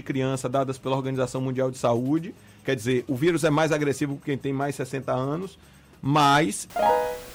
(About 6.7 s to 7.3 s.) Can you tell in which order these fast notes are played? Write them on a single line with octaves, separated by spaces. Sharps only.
F5 D#5 G#5 A#5 B4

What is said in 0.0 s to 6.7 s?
criança dadas pela Organização Mundial de Saúde. Quer dizer, o vírus é mais agressivo com quem tem mais 60 anos, mas